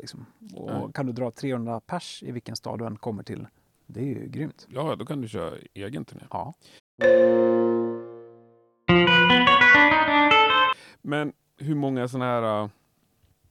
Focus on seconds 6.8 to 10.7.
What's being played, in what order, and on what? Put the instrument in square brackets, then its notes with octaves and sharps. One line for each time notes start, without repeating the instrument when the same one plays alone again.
[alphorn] A#2 [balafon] C5 C#5
[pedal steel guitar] F3
B4
B3
C#5
B4
D4
D#4
D4
A4
C5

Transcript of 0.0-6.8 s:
Liksom. Och Nej. kan du dra 300 pers i vilken stad du än kommer till, det är ju grymt. Ja, då kan du köra egen turné. Ja.